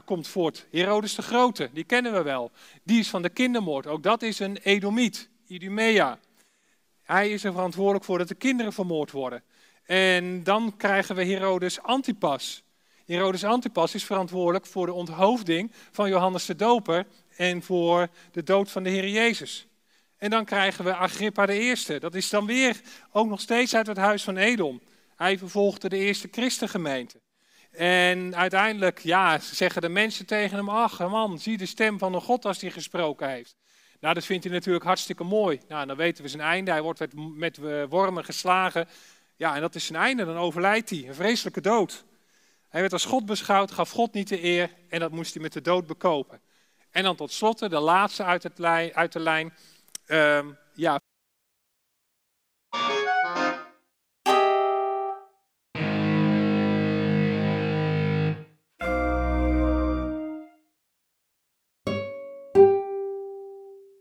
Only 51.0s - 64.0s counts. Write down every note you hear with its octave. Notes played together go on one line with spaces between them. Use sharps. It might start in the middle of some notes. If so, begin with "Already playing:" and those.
C#5 A#5 D6
G#4 C#6
F#5
F3
C4 D#4 F4
G4 G#4 D#5 E5
G#2 D#3
B1 D#4 C5 F5 D6
C#5
G4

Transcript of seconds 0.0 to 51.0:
komt voort Herodes de Grote, die kennen we wel. Die is van de kindermoord, ook dat is een Edomiet, Idumea. Hij is er verantwoordelijk voor dat de kinderen vermoord worden. En dan krijgen we Herodes Antipas. Herodes Antipas is verantwoordelijk voor de onthoofding van Johannes de Doper en voor de dood van de Heer Jezus. En dan krijgen we Agrippa de Eerste. Dat is dan weer ook nog steeds uit het huis van Edom. Hij vervolgde de eerste christengemeente. En uiteindelijk, ja, zeggen de mensen tegen hem, ach man, zie de stem van de God als hij gesproken heeft. Nou, dat vindt hij natuurlijk hartstikke mooi. Nou, dan weten we zijn einde. Hij wordt met wormen geslagen. Ja, en dat is zijn einde. Dan overlijdt hij. Een vreselijke dood. Hij werd als God beschouwd, gaf God niet de eer en dat moest hij met de dood bekopen. En dan tot slot de laatste uit, uit de lijn uh, ja,